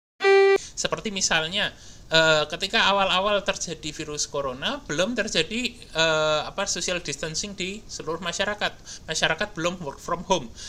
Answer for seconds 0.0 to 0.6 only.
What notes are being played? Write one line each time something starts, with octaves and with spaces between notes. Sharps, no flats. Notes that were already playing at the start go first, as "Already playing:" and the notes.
G4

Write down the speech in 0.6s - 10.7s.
Seperti misalnya e, ketika awal-awal terjadi virus corona belum terjadi e, apa social distancing di seluruh masyarakat. Masyarakat belum work from home.